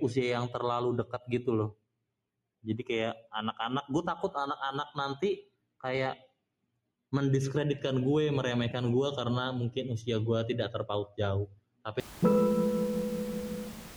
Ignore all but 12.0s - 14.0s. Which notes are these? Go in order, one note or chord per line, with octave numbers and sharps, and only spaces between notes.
F3 G#3 A3 B4 E6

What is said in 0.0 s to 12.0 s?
usia yang terlalu dekat gitu loh. Jadi kayak anak-anak gue takut anak-anak nanti kayak mendiskreditkan gue meremehkan gue karena mungkin usia gue tidak terpaut jauh. Tapi